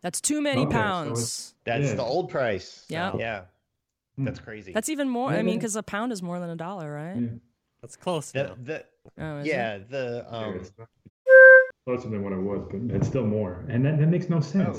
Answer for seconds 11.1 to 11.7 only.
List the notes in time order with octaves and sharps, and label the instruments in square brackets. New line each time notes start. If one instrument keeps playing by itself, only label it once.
[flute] C5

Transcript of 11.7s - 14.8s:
closer than what it was, but it's still more, and that, that makes no sense.